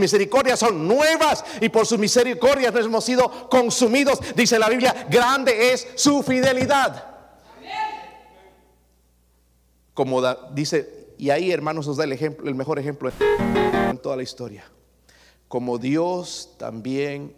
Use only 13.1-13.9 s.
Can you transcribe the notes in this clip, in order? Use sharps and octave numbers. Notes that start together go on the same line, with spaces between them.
G#4 A#4
A#2 G3
F#4 G#4
A#2 G3 F4 G4